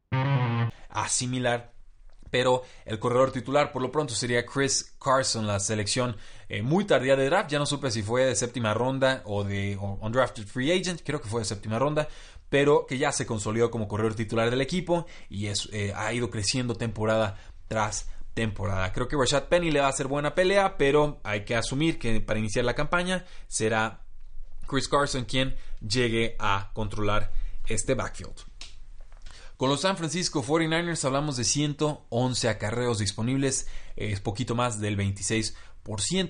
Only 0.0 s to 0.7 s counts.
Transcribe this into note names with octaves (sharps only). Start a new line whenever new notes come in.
C3
C#3
B2
A#2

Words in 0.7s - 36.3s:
asimilar pero el corredor titular por lo pronto sería Chris Carson, la selección eh, muy tardía de draft. Ya no supe si fue de séptima ronda o de undrafted free agent, creo que fue de séptima ronda, pero que ya se consolidó como corredor titular del equipo y eh, ha ido creciendo temporada tras temporada. Creo que Rashad Penny le va a hacer buena pelea, pero hay que asumir que para iniciar la campaña será Chris Carson quien llegue a controlar este backfield. Con los San Francisco 49ers hablamos de 111 acarreos disponibles, es poquito más del 26%